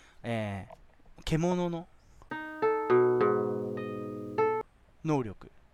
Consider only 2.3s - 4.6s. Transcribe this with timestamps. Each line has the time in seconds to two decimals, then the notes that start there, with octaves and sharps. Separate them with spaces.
2.31 D#4
2.62 A4
2.90 B2
3.21 G#2
3.77 D#5
4.38 A4